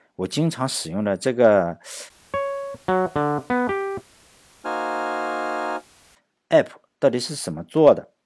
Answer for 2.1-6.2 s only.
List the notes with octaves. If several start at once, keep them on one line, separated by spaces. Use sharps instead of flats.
C#5
F#3
D3
B3
G4
A#3 D#4 F#4 C5 G#5 F6